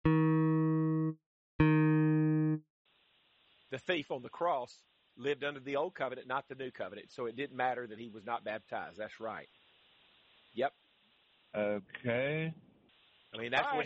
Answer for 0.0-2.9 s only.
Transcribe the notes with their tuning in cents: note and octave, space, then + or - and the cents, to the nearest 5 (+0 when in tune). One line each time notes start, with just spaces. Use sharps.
D#3 +30
D#3 -5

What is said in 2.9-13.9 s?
the thief on the cross lived under the old covenant, not the new covenant. So it didn't matter that he was not baptized. That's right. Yep. Okay. I mean, that's what.